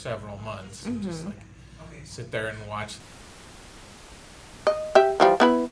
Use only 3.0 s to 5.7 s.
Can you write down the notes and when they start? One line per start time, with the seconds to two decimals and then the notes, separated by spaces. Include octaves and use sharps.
4.67 D#5
4.95 G4 E5
5.20 E3 F3 G3
5.40 B3 E4 B4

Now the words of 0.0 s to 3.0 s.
several months. and Just like sit there and watch